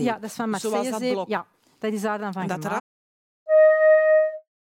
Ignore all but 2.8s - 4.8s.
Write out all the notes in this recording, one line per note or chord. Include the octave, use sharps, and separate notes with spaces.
D#5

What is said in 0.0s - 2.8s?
Ja, dat is van Zoals Marseille dat zeep. blok. Ja, dat is daar dan van dat gemaakt.